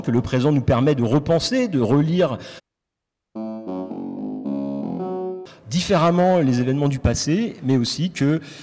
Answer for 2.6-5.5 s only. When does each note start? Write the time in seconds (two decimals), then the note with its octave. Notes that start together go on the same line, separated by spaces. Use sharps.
3.35 A2
3.66 F#2
3.89 F#1
4.16 G#1
4.44 C#2
4.82 F1
4.99 F#3